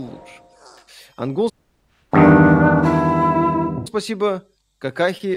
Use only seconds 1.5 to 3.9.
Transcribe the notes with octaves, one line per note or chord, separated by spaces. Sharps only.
E2 G2 D#3 D4
E4